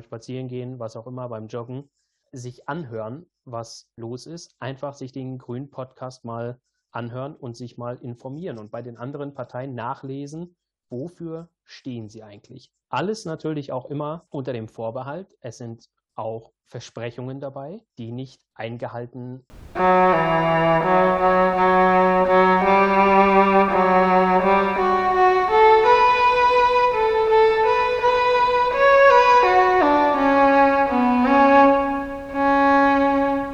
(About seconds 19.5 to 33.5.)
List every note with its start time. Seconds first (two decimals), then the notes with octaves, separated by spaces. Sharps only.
19.77 F#3
20.13 E3
20.85 F#3
21.21 F#3
21.57 F#3
22.28 F#3
22.64 G3
23.72 F#3
24.43 G3
24.80 F#4
25.15 F#4
25.51 A4
25.87 B4
26.95 A4
27.30 A4
27.67 B4
28.02 B4
28.74 C#5
29.10 B4
29.46 F#4
29.82 D4
30.17 C#4
30.90 B3
31.26 C#4
32.33 C#4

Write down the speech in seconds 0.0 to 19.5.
Spazierengehen, was auch immer, beim Joggen, sich anhören, was los ist. Einfach sich den grünen Podcast mal anhören und sich mal informieren und bei den anderen Parteien nachlesen, wofür stehen sie eigentlich. Alles natürlich auch immer unter dem Vorbehalt, es sind auch Versprechungen dabei, die nicht eingehalten